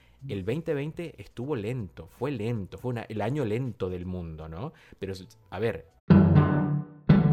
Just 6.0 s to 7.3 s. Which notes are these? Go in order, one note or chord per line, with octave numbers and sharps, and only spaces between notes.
F#2 D3 E3 G3
D3 F#3
D3 E3 G3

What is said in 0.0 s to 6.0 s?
el 2020 estuvo lento, fue lento, fue el año lento del mundo, ¿no? Pero, a ver,